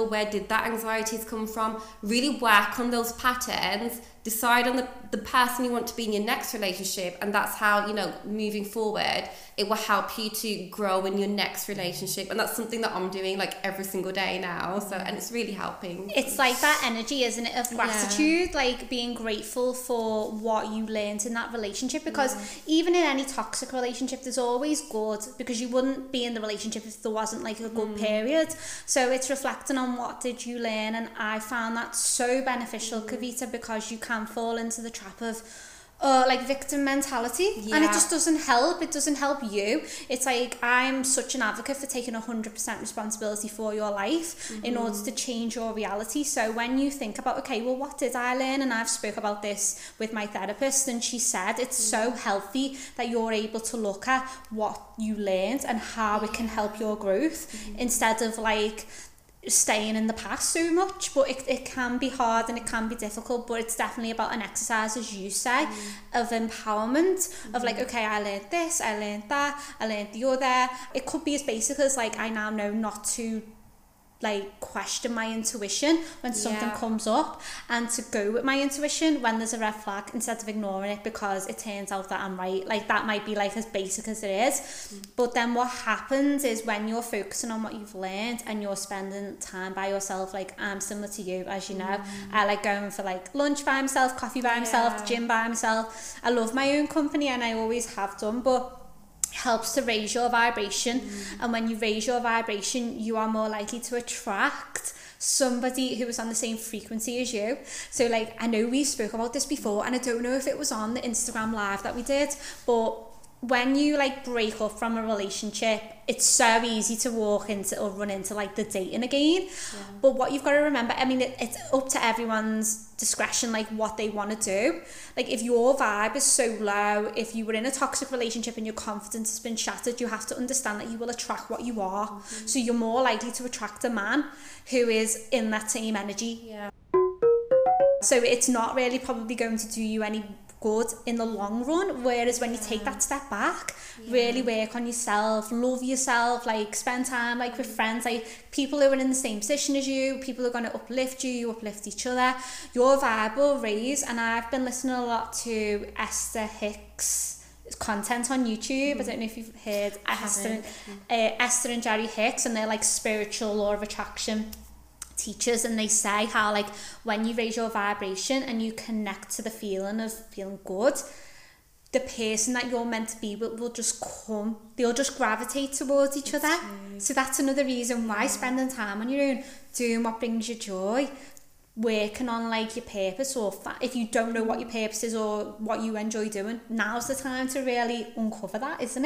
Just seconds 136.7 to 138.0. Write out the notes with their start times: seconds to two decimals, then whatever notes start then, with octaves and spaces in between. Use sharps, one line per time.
136.94 F#4
137.22 A#4
137.51 C5
137.66 F#5
137.80 C#5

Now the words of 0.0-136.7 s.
Where did that anxieties come from? Really work on those patterns, decide on the, the person you want to be in your next relationship, and that's how, you know, moving forward, it will help you to grow in your next relationship and that's something that i'm doing like every single day now so and it's really helping it's like that energy isn't it of gratitude yeah. like being grateful for what you learned in that relationship because yeah. even in any toxic relationship there's always good because you wouldn't be in the relationship if there wasn't like a good mm. period so it's reflecting on what did you learn and i found that so beneficial mm. kavita because you can fall into the trap of uh, like victim mentality yeah. and it just doesn't help it doesn't help you it's like i'm such an advocate for taking 100% responsibility for your life mm-hmm. in order to change your reality so when you think about okay well what did i learn and i've spoke about this with my therapist and she said it's mm-hmm. so healthy that you're able to look at what you learned and how it can help your growth mm-hmm. instead of like staying in the past so much but it, it can be hard and it can be difficult but it's definitely about an exercise as you say mm. of empowerment mm. of like mm-hmm. okay I learned this I learned that I learned the other it could be as basic as like I now know not to like question my intuition when something yeah. comes up and to go with my intuition when there's a red flag instead of ignoring it because it turns out that I'm right like that might be like as basic as it is mm. but then what happens is when you're focusing on what you've learned and you're spending time by yourself like I'm similar to you as you know mm. I like going for like lunch by myself coffee by myself yeah. gym by myself I love my own company and I always have done but helps to raise your vibration mm. and when you raise your vibration you are more likely to attract somebody who is on the same frequency as you so like I know we spoke about this before and I don't know if it was on the Instagram live that we did but when you like break up from a relationship it's so easy to walk into or run into like the dating again yeah. but what you've got to remember I mean it, it's up to everyone's discretion like what they want to do like if your vibe is so low if you were in a toxic relationship and your confidence has been shattered you have to understand that you will attract what you are mm-hmm. so you're more likely to attract a man who is in that same energy yeah.